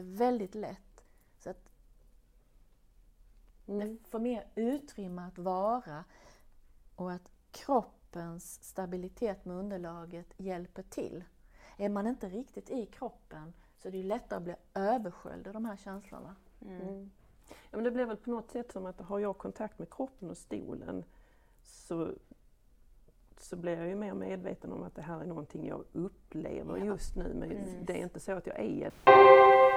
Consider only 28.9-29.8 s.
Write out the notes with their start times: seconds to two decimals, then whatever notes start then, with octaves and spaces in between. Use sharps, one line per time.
29.07 G4 C5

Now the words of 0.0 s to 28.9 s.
väldigt lätt. Så att Mm. det får mer utrymme att vara och att kroppens stabilitet med underlaget hjälper till. Är man inte riktigt i kroppen så är det ju lättare att bli översköljd av de här känslorna. Mm. Ja, men det blir väl på något sätt som att har jag kontakt med kroppen och stolen så, så blir jag ju mer medveten om att det här är någonting jag upplever Ja, just nu. Men precis. det är inte så att jag är